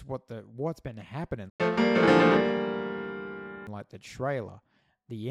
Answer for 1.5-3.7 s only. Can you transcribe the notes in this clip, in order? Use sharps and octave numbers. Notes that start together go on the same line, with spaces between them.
F3 A3
G3 A#3
F3 A3
E3
D3 F3
F3 A3
G3 A#3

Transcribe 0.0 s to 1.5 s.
what the what's been happening,